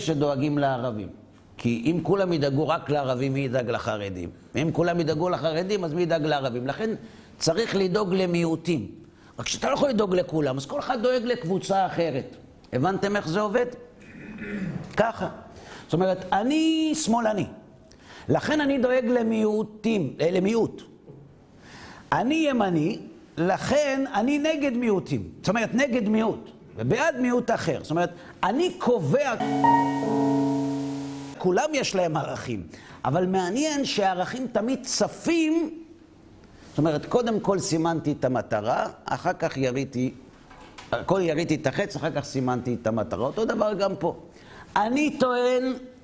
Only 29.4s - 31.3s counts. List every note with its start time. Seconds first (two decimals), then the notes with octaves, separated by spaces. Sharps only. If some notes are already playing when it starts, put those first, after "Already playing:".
Already playing: C#3 A3 F#5
29.64 A#5
30.03 C#3 A3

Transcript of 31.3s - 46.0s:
כולם יש להם ערכים, אבל מעניין שהערכים תמיד צפים, זאת אומרת, קודם כל סימנתי את המטרה, אחר כך יריתי, קודם יריתי את החץ, אחר כך סימנתי את המטרה. אותו דבר גם פה. אני טוען